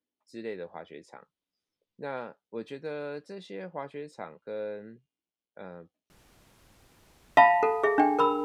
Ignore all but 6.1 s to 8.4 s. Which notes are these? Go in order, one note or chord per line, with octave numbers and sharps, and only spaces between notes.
E5 F5 A5 B5
A4
G#4 E5
D4 G5
A#4 B5 E6